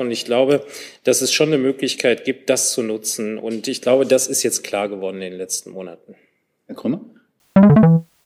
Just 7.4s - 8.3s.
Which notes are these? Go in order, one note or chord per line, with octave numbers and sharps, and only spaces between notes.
G3
G#3
D3
A3
E3